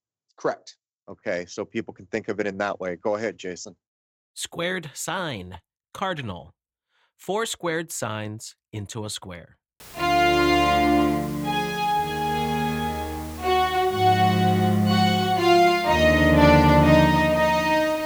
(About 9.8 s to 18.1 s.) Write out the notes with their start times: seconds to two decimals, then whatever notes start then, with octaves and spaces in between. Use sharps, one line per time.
9.99 D2 D3 F3 F4 F5
11.46 G#4 G#5
11.95 D#2 D#3 G#4 G#5
13.42 F#4 F#5
13.91 G#2 F3 F#4 F#5
14.89 F#4 F#5
15.37 F4 F5
15.86 D#2 D3 F3 D#4 D#5
16.35 D4 D5
16.84 D#4 D#5
17.33 D#4 D#5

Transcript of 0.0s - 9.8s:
Correct. Okay, so people can think of it in that way. Go ahead, Jason. Squared sign, cardinal. Four squared signs into a square